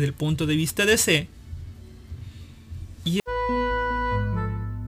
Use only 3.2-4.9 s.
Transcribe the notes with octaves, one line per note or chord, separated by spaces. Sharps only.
A1 B4
B3
A1
B3
G#2
F3 A4